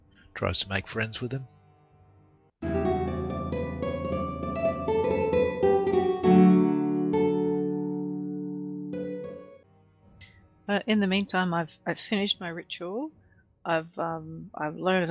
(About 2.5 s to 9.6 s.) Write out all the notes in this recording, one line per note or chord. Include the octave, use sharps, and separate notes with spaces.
E2 C#3 G3 E4
G4
F#4
D5
D5
B4
C#5
C#5
D5
D5
E5
D5
A4
B4
A4
B4
G4
G4
F#4
D3 F#3 A3 F#4
A4
B4
C#5